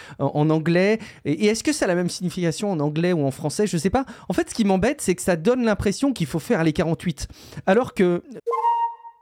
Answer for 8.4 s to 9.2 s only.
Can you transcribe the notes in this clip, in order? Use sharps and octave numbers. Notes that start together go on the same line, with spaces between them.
A#4
C6
A5
A#5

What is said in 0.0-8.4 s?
en, anglais? Et, est-ce que ça a la même signification en anglais ou en français? Je sais pas. En fait, ce qui m'embête, c'est que ça donne l'impression qu'il faut faire les 48, alors que euh,